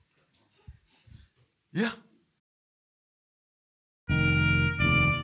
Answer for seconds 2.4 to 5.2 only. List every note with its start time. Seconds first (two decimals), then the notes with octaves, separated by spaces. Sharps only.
4.10 F1 D#3 A#4
4.80 F1 D#2 D5